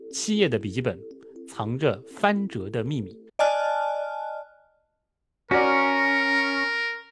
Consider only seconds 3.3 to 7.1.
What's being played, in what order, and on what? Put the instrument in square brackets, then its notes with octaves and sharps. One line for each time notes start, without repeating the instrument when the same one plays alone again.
[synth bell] D5 D#5 G#5 A5 F6 F#6
[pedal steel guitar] C#4 [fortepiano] F#4 D5 [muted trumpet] A#4 [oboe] A#5